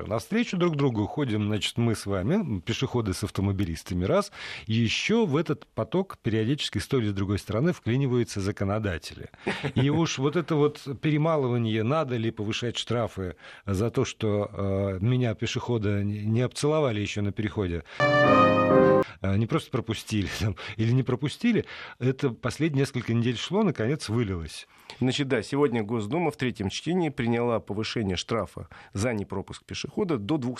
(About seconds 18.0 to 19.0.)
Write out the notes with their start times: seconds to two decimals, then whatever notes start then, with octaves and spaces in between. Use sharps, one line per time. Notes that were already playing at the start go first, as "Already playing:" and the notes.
Already playing: F1 D3 D5
18.23 G#2 F3 C4 D#5
18.70 G#2 D#3 G3 C4 G4 C5